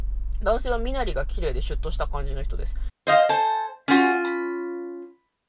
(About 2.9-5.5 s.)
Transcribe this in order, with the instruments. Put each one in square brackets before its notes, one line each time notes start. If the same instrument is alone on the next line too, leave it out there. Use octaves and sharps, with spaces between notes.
[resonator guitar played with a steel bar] C5 D#5 F5
[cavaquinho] A4 G#5 A5 [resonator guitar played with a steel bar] C5
[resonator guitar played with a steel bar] C#4 F4 [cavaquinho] F#4 G#4 C5
[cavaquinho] B5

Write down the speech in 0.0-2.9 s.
男性は身なりが綺麗でシュッとした感じの人です。